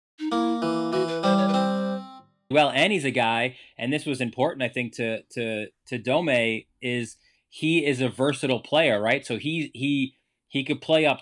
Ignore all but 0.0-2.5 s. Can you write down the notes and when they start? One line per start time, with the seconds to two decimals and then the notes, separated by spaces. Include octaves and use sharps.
0.19 D#4
0.31 A#3 E4
0.62 E3
0.93 E3 F#4
1.08 B4
1.23 G3 C5
1.38 C#5
1.48 B4
1.53 C4 C5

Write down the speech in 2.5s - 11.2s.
well, and he's a guy, and this was important, I think, to to to Dome is he is a versatile player, right? So he he he could play up